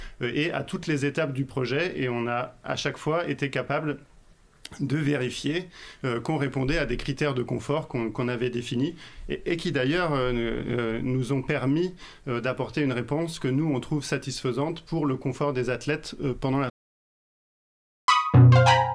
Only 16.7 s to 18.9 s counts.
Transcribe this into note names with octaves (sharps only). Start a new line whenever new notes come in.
B5 C#6 D#6
F#2 B2
C5 F5
G5 G#5 A#5 B5